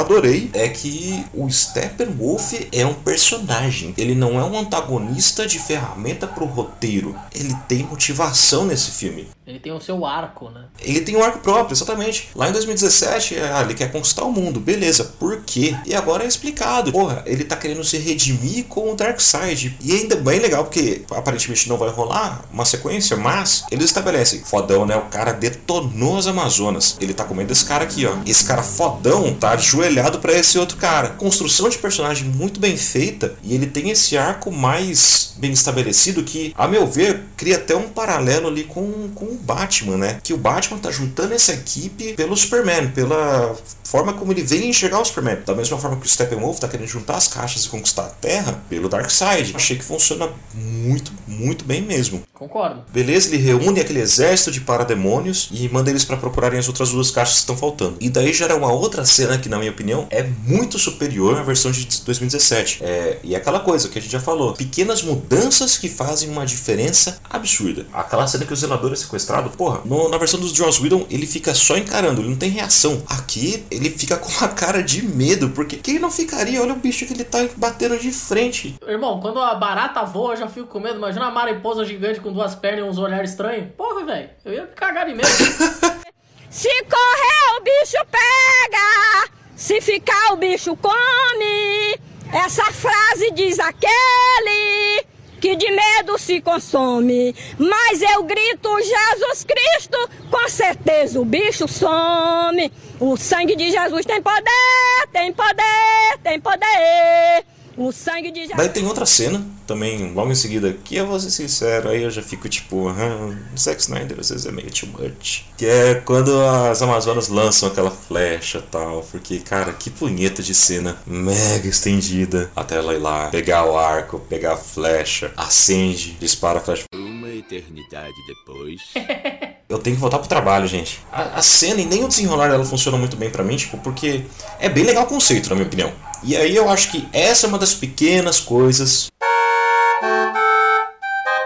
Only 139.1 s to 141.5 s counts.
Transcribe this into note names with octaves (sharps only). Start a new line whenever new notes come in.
A#4 C#5 F#5 A5
A3 F#4 G5 A5
A4 F#5 G5
G5
C5 D#5 G5 G#5